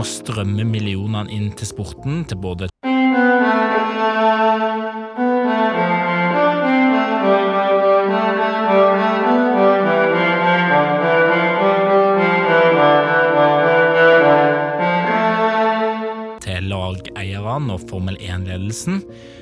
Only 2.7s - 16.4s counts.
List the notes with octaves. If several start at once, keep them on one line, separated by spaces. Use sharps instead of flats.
C4
B3
A3
A3
B3
A3
F3
F3
D4
C4
A3
G3
G3
G3
A3
A3
G3
A3
B3
G3
E3
F3
F3
D3
E3
F3
G3
G3
F3
E3
D3
E3
D3
E3
E3
D3
F3
A3